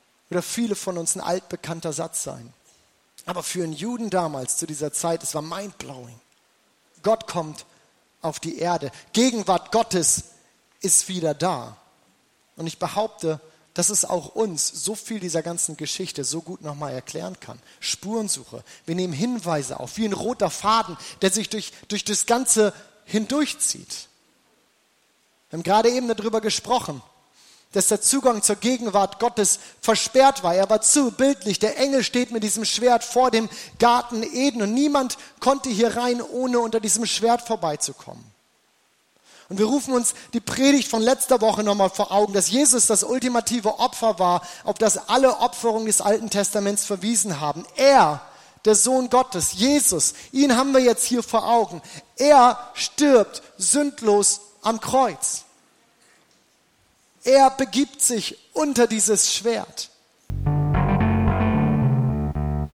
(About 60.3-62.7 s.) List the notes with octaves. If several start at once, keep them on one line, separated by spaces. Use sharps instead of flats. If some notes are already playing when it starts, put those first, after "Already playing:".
Already playing: F#1
D3
F#1 F#3
G3
F#2 A3
F#1
A3
D3
C3
D2
D2